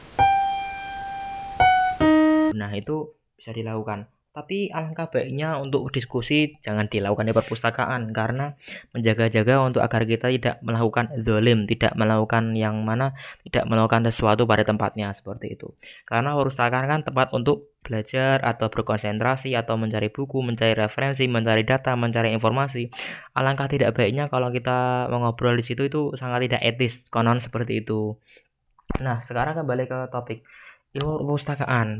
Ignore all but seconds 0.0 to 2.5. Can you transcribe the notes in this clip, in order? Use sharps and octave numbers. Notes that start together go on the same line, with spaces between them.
G5
F#5
D#4